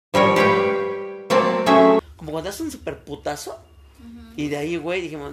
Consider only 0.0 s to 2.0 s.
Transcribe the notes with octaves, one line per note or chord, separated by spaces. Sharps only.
F3 G3 A#4 C#5
G4 B4 C#5 F5 G5
F#3 A#3 C4 D5 A5
F#3 A3 C#4 G#4 E5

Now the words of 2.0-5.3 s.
Como cuando hace un super putazo. Y de ahí, güey, dijimos,